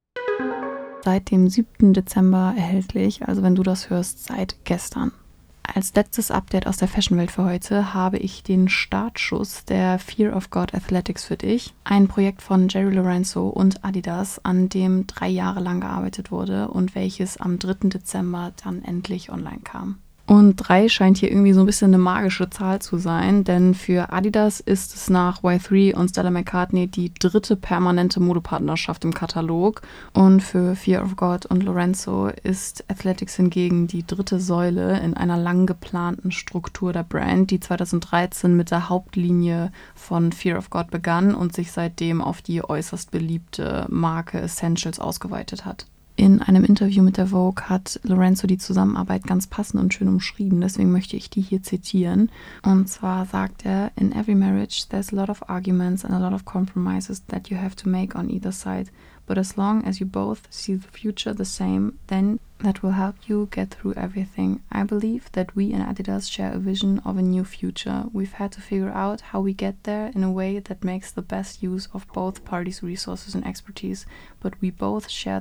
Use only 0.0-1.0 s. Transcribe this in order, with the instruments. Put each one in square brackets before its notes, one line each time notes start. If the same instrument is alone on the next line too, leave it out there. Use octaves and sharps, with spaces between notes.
[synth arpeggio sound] B4
G#4
C4
A#4
C#5